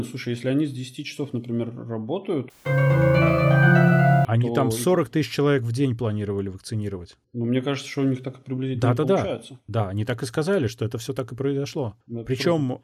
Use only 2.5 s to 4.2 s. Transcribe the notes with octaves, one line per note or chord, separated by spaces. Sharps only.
C#3 C5
C#5
E2 C5
C#5
E3 D5
D#5 E5
C#3 D5
G5
F3 F#5
E5
C#3 E5
F5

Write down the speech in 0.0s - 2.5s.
Слушай, если они с 10 часов, например, работают...